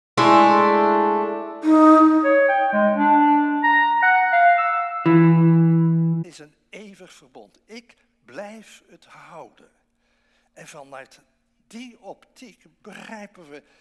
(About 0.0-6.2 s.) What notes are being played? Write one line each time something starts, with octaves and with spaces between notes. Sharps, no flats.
G#3 A3 D4 E4
D#4
C#5
G5
G#3
D4
A#5
F#5
F5
E6
E3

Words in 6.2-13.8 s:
is een eeuwig verbond. Ik blijf het houden. En vanuit die optiek begrijpen we